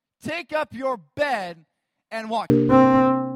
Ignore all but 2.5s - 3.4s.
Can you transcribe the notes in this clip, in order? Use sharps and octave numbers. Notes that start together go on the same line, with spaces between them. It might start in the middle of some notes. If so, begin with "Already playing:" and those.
Already playing: C3 A#3 D4 G4 A#4
C4